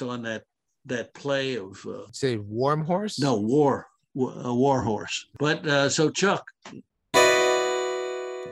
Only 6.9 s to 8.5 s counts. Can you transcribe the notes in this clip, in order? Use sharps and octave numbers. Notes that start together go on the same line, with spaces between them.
E4 F#4 B4 D5 D#5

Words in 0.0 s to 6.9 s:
on that that play of uh, Say Warm Horse. no war a war horse but uh, so chuck